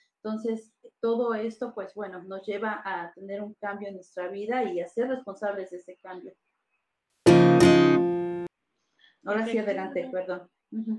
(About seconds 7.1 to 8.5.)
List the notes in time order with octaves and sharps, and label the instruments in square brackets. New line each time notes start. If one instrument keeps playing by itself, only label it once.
[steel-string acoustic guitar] C#3 A#3 D#4 [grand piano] F3
[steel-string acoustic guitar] C#3 G#3 D#4 [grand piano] F3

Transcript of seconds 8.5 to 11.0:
Ahora sí, adelante, perdón.